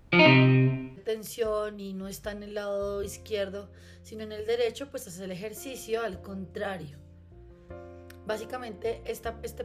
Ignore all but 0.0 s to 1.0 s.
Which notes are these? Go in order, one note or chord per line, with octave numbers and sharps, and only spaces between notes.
F3
D#4
C3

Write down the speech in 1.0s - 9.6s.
tensión y no está en el lado izquierdo, sino en el derecho, pues haz el ejercicio al contrario. Básicamente, este